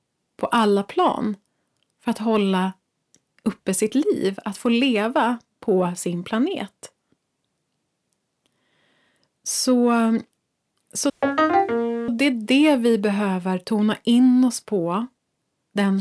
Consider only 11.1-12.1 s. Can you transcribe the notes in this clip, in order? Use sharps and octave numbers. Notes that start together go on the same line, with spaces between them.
C#4
D#4
F4
G4
A#3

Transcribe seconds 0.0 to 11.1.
på alla plan för att hålla uppe sitt liv, att få leva på sin planet. Så, så